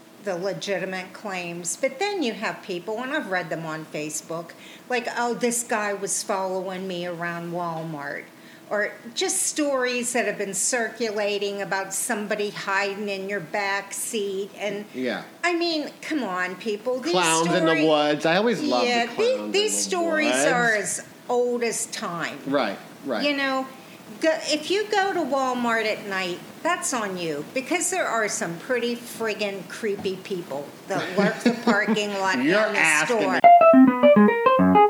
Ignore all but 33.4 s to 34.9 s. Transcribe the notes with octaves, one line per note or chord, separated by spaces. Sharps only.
F5
E5
C4
B3
D5
G#3
A#4
C5
F#2
G#4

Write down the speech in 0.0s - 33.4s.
the legitimate claims, but then you have people, and I've read them on Facebook, like, oh, this guy was following me around Walmart. Or just stories that have been circulating about somebody hiding in your back seat and Yeah. I mean, come on, people. These Clowns in the woods. I always love yeah, the the- clowns in these the stories woods. are as old as time. Right, right. You know, go, if you go to Walmart at night, that's on you because there are some pretty friggin' creepy people that lurk the parking lot You're in the asking store.